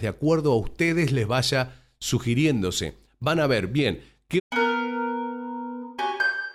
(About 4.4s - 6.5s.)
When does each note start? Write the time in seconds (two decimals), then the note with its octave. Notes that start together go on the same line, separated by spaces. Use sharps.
4.52 B3 A#4
5.99 F#4 G4 G#5
6.20 G6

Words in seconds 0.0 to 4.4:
de acuerdo a ustedes les vaya sugiriéndose. Van a ver, bien, ¿qué